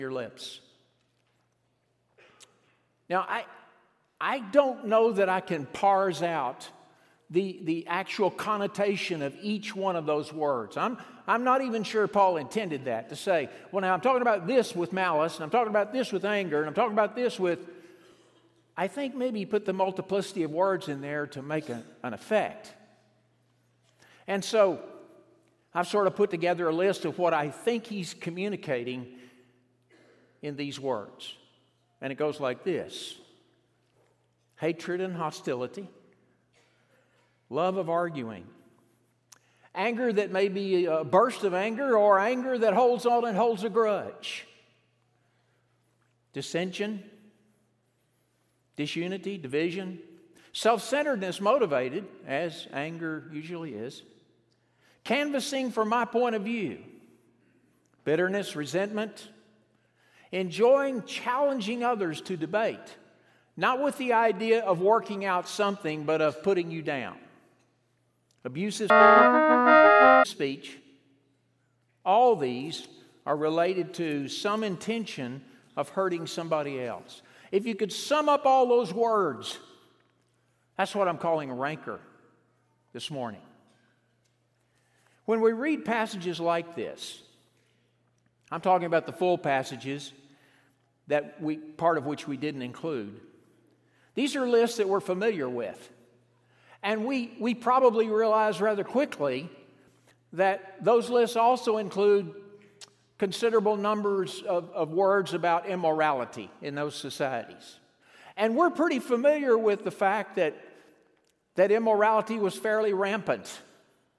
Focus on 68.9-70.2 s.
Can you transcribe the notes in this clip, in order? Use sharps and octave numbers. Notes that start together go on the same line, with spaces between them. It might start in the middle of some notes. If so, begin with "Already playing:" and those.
Already playing: A3 D#5 F5
G#4
B3
D#4
B3
D#4 D#5 F5
G#4
C4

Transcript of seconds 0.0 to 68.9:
your lips. Now, I, I don't know that I can parse out the, the actual connotation of each one of those words. I'm, I'm not even sure Paul intended that to say, well, now I'm talking about this with malice, and I'm talking about this with anger, and I'm talking about this with. I think maybe he put the multiplicity of words in there to make a, an effect. And so I've sort of put together a list of what I think he's communicating in these words. And it goes like this hatred and hostility love of arguing. Anger that may be a burst of anger or anger that holds on and holds a grudge. Dissension, disunity, division, self centeredness motivated, as anger usually is, canvassing for my point of view, bitterness, resentment, enjoying challenging others to debate, not with the idea of working out something, but of putting you down abusive